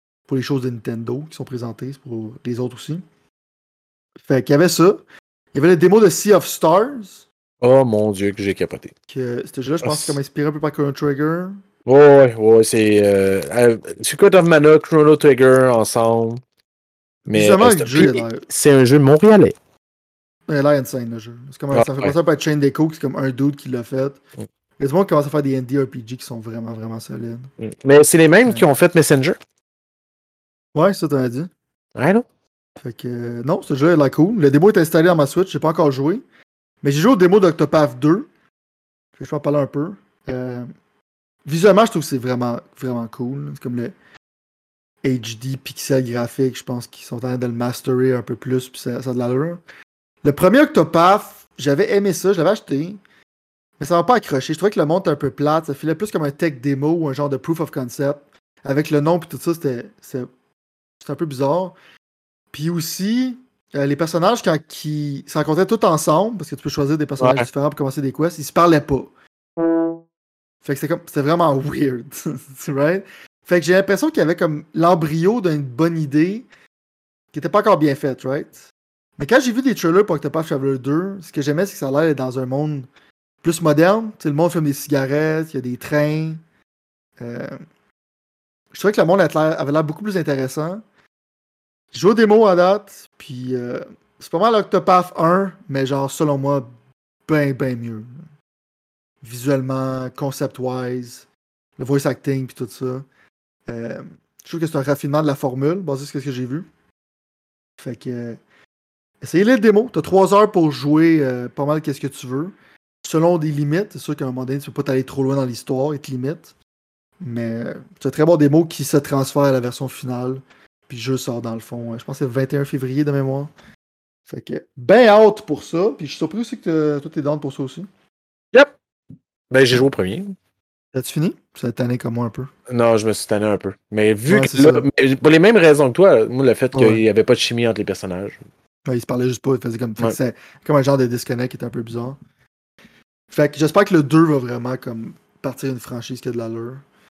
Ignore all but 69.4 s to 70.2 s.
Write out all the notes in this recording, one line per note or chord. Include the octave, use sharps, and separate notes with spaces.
E3